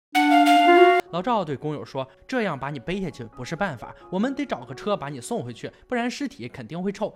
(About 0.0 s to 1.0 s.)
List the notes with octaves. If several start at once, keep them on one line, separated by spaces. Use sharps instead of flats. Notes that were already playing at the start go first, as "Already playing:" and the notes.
D4 F#5
F5
F5
D4
F4
F#4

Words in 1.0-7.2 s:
老赵对工友说：“这样把你背下去不是办法，我们得找个车把你送回去，不然尸体肯定会臭。